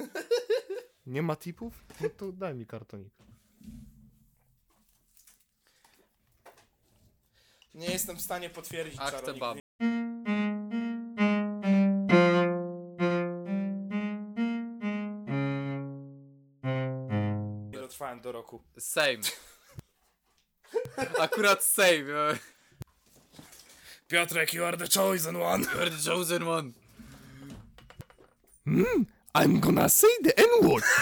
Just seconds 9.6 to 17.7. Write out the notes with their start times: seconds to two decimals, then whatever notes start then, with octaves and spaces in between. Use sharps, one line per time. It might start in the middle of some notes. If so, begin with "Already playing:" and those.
9.80 A#3
10.26 G#3
10.71 A#3
11.18 G#3
11.62 G3
12.09 F3
12.99 F3
13.46 G3
13.91 G#3
14.37 A#3
14.82 G#3
15.28 C#3
16.64 C3
17.10 G#2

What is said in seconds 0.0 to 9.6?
Nie ma tipów? No to daj mi kartonik. Nie jestem w stanie potwierdzić, Ach, te Czaro, nigdy baby.